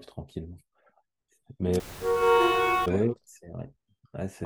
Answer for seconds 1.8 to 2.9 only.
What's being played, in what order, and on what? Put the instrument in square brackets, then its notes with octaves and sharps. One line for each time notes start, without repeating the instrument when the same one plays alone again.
[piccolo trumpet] F#4 [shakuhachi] A#4
[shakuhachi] A#4
F4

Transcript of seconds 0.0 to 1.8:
tranquillement. Mais